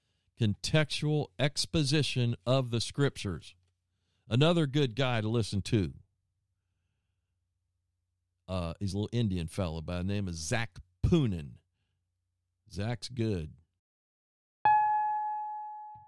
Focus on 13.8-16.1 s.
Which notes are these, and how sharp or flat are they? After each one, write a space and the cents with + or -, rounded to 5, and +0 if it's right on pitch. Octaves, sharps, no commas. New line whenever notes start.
G#5 +35